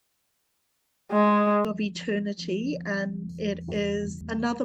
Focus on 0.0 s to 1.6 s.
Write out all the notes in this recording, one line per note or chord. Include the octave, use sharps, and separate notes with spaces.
G#3